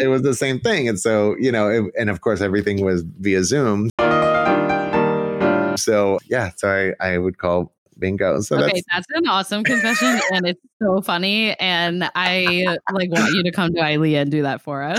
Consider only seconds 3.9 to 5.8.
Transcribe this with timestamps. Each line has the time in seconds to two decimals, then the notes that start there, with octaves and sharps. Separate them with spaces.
3.99 D#3 A#3 F4 D5
4.11 D#5
4.22 D#5
4.34 F5
4.45 D#3 G3 D4 F4 G5
4.69 G5
4.93 D#3 G3 A#3 A5
5.40 A2 G3 D4 F4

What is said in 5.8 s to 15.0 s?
So, yeah, so I, I would call bingo. So okay, that's, that's an awesome confession, and it's so funny. And I like want you to come to ILEA and do that for us.